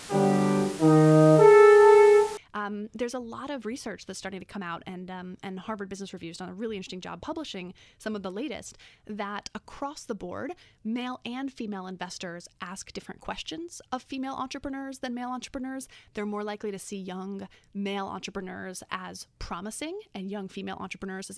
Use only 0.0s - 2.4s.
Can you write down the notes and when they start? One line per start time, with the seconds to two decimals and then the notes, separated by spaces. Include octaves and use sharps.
0.10 D3 F#3 G3 B3 G4
0.80 D#3 D#4
1.37 G#4 A4